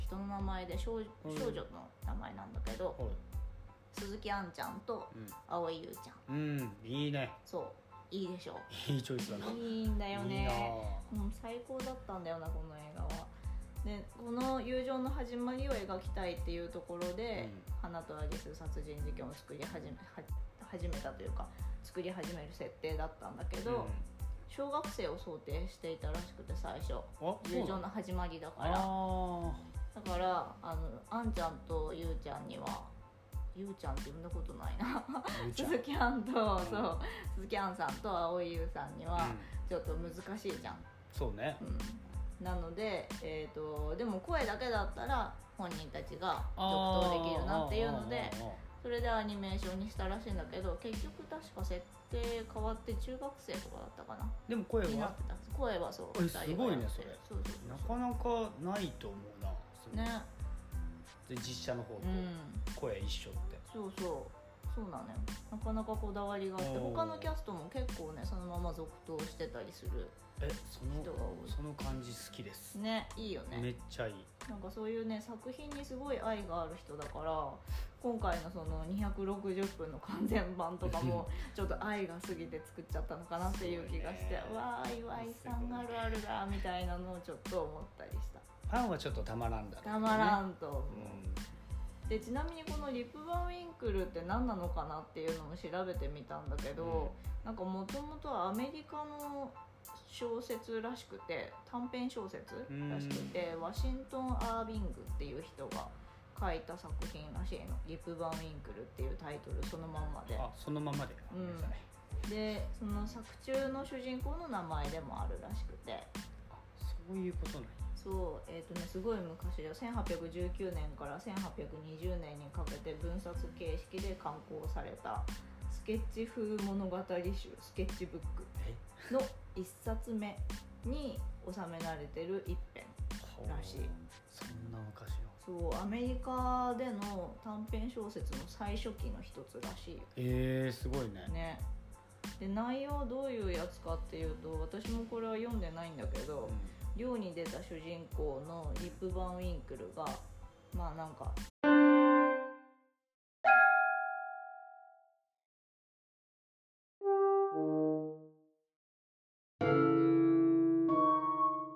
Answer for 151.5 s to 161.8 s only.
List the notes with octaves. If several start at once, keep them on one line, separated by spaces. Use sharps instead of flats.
C4 D4 C5 C6
E5 F#5 G5 F6 G#6 D#7
G4
D#3
C#3 E3 A4 F5
D#4 C#6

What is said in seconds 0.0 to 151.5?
人の名前で少少女の名前なんだけど、鈴木杏ちゃんと蒼井優ちゃん。うんいいね。そういいでしょ。いいチョイスだな。いいんだよね。もう最高だったんだよなこの映画は。でこの友情の始まりを描きたいっていうところで「うん、花とアリス殺人事件」を作り始め始めたというか作り始める設定だったんだけど、うん、小学生を想定していたらしくて最初。友情の始まりだから。だからあのあんちゃんとゆうちゃんにはゆうちゃんって呼んだことないな。鈴木杏と、う。ん、そう鈴木杏さんと蒼井優さんにはちょっと難しいじゃん、そうね、うん、なので、えーと、でも声だけだったら本人たちが続投できるなっていうのでそれでアニメーションにしたらしいんだけど結局確か設定変わって中学生とかだったかな。でも声は？声はそうすごいねそれ。なかなかないと思うなねで実写の方と声一緒って、そうそうそうなのよなかなかこだわりがあって他のキャストも結構ねそのまま続投してたりするえその人が多い。その感じ好きです。ねいいよね。めっちゃいい。なんかそういうね作品にすごい愛がある人だから 今回のその260分の完全版とかも ちょっと愛が過ぎて作っちゃったのかなっていう気がして、ね、わあ岩井さんあるあるだみたいなのをちょっと思ったりした。ファンはちょっとたまらんだろう、ね、たまらんと思う、うん、でちなみにこのリップ・バン・ウィンクルって何なのかなっていうのも調べてみたんだけど、うん、なんかもともとはアメリカの小説らしくて短編小説らしくて、ワシントン・アービングっていう人が書いた作品らしいの「リップ・バン・ウィンクル」っていうタイトルそのまんまで。あそのままで、うん、でその作中の主人公の名前でもあるらしくて。あそういうことねそ うえっ、ー、とねすごい昔で1819年から1820年にかけて分冊形式で刊行された スケッチ風物語集スケッチブックの 1冊目 に収められてる一編らしい。そんな昔の？そうアメリカでの短編小説の最初期の一つらしいよ。えー、すごいね。ね。で内容どういうやつかっていうと私もこれは読んでないんだけど、うん寮に出た主人公のリップ・バン・ウィンクルがまあなんか